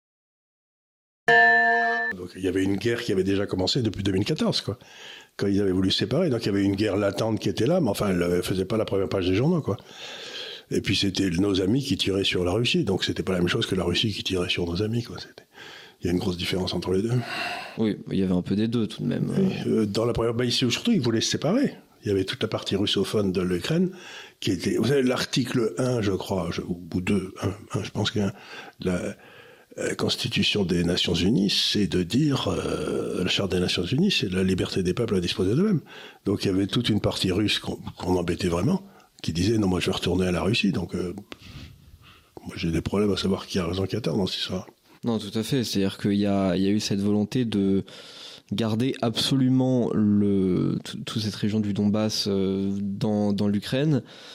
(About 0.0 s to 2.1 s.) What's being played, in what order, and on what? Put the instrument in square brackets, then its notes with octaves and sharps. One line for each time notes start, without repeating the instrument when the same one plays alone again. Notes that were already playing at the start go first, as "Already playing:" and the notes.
[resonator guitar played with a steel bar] A#3 [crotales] A6